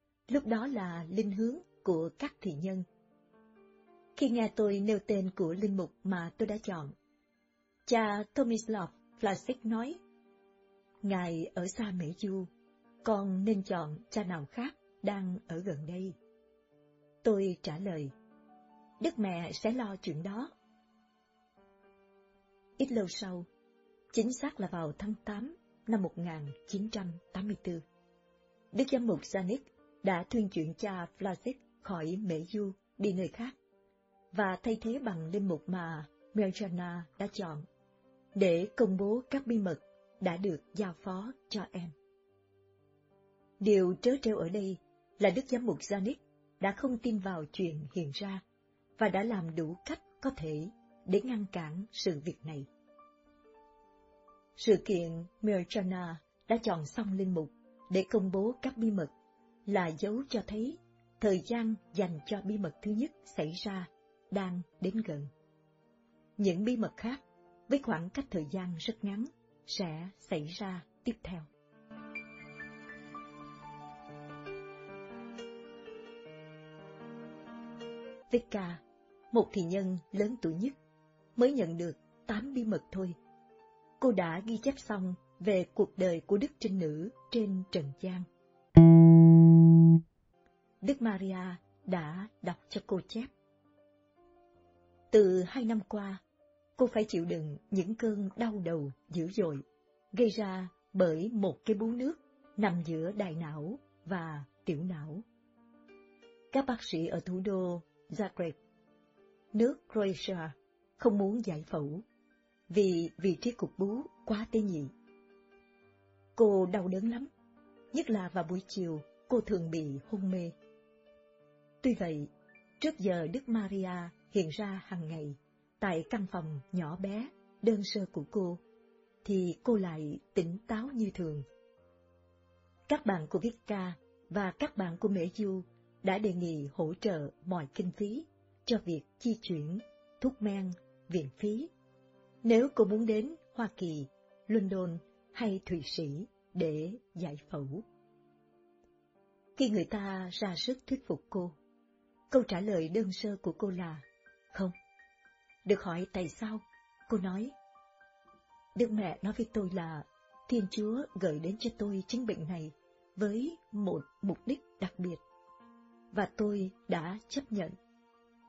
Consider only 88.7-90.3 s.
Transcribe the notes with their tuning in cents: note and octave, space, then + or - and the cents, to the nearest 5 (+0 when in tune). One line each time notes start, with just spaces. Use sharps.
E3 +0